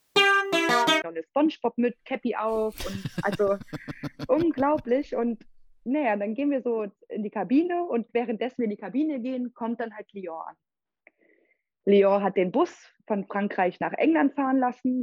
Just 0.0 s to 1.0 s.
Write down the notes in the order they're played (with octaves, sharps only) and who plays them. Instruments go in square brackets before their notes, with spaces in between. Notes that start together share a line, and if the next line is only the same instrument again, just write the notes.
[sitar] G4
E4
A#3
D#4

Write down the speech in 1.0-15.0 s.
noch eine Spongebob mit Cappy auf und also unglaublich und naja, dann gehen wir so in die Kabine und währenddessen wir in die Kabine gehen, kommt dann halt Lyon an. Lyon hat den Bus von Frankreich nach England fahren lassen.